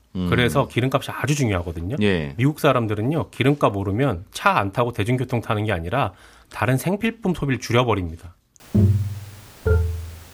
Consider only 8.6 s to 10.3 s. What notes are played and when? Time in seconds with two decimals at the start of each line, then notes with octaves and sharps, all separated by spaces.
8.75 G2 A#2 G#3
9.66 E2 G#2 A4 F6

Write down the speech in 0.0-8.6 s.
음. 그래서 기름값이 아주 중요하거든요. 예. 미국 사람들은요 기름값 오르면 차 안 타고 대중교통 타는 게 아니라 다른 생필품 소비를 줄여버립니다.